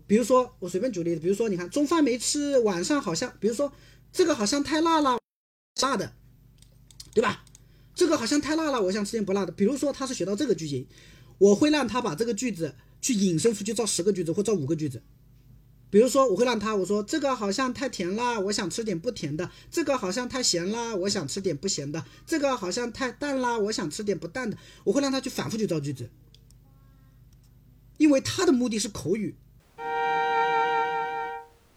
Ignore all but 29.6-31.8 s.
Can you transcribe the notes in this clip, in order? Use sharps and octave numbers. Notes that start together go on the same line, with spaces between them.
A#4 G5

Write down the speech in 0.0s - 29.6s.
比如说我随便举个例子，比如说你看中饭没吃，晚上好像，比如说这个好像太辣了，辣的，对吧？这个好像太辣了，我想吃点不辣的。比如说他是学到这个句型。我会让他把这个句子去引申出去，造十个句子或造五个句子。比如说，我会让他我说这个好像太甜了，我想吃点不甜的；这个好像太咸了，我想吃点不咸的；这个好像太淡了，我想吃点不淡的。我会让他去反复去造句子，因为他的目的是口语，